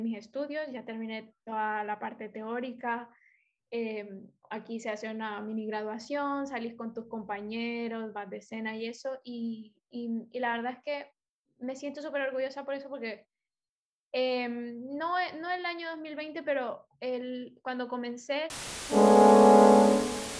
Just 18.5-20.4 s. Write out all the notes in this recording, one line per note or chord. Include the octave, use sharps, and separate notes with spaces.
G#3 A3 B3 C#4 D4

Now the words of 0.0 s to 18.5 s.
mis estudios, ya terminé toda la parte teórica. Em, aquí se hace una mini graduación, salís con tus compañeros, vas de cena y eso. Y, y, la verdad es que me siento súper orgullosa por eso porque em, no, no el año 2020, pero el, cuando comencé